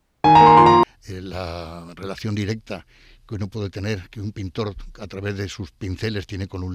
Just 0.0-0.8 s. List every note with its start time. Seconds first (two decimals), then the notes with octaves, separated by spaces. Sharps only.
0.24 D#3 G#5
0.35 A#5
0.40 A#3
0.46 C6
0.57 F3 C6
0.66 A#5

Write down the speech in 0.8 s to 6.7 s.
la relación directa que uno puede tener, que un pintor a través de sus pinceles tiene con un